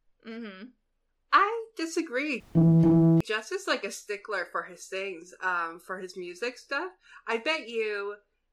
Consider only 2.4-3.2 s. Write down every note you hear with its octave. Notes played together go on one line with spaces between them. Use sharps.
E3
E3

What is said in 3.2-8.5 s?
Jess is like a stickler for his things, um, for his music stuff. I bet you